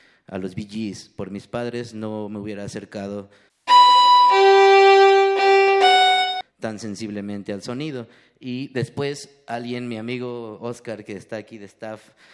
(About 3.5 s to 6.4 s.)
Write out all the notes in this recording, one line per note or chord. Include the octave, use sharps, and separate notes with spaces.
B5
G4
G4
F#5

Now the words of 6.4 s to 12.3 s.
tan sensiblemente al sonido. Y después alguien, mi amigo Oscar, que está aquí de staff,